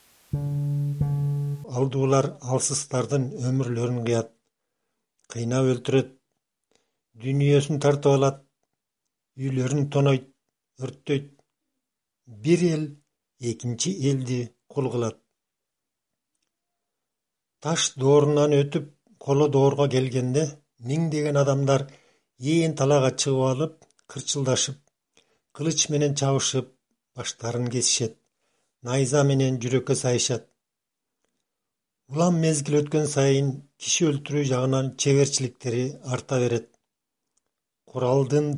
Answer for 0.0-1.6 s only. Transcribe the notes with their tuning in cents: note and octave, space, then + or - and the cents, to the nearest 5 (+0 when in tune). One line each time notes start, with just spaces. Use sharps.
D3 -35
D3 -45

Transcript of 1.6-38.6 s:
алдуулар алсыздардын өмүрлөрүн кыят кыйнап өлтүрөт дүйнөсүн тартып алат үйлөрүн тонойт өрттөйт. Бир эл экинчи элди кул кылат таш доорунан өтүп коло доорго келгенде миңдеген адамдар ээн талаага чыгып алып кырчылдашып кылыч менен чабышып баштарын кесишет найза менен жүрөккө сайышат. Улам мезгил өткөн сайын киши өлтүрүү жагынан чеберчиликтери арта берет. Куралдын